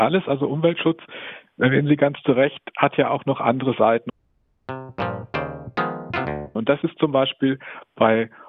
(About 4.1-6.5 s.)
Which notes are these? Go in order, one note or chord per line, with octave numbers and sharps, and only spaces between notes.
C3
G2 A#2 F3
D#2 C#3 C5 D5
D#3 F3 G#3 B3
C3 B3 E4 F4
D2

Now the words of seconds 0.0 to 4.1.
alles. Also Umweltschutz, wenn Sie ganz zu Recht, hat ja auch noch andere Seiten.